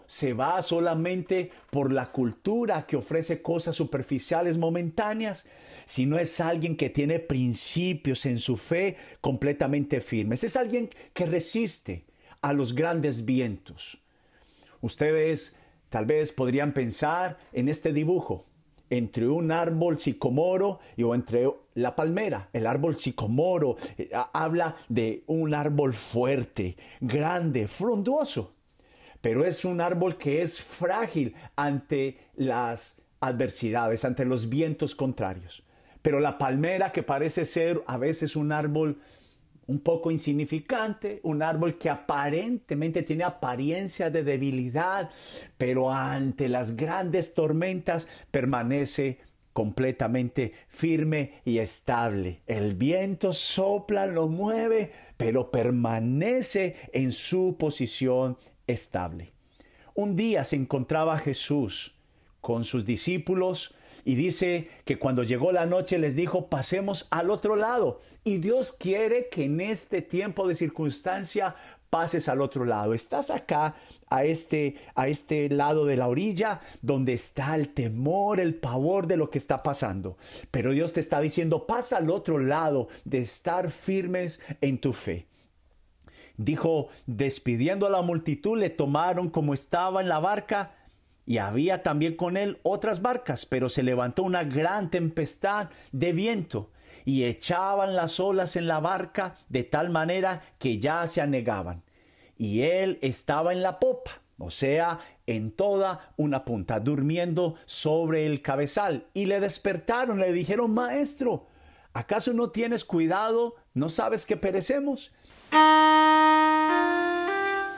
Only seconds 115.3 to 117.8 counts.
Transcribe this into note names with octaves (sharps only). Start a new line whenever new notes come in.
D#4
F4
G4